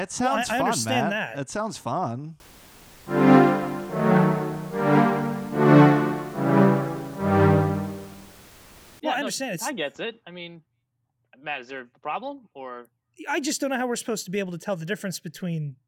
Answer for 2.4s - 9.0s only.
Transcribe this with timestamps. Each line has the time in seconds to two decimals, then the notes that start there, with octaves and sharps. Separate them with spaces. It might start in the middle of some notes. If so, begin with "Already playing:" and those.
3.06 D3 G3 C4 F4
3.88 D#3 F#3 A3
4.70 D3 G3 A#3
5.51 D3 F3 A3 D4 F#4
6.32 C#3 E3 G3
7.15 G2 D#3 G3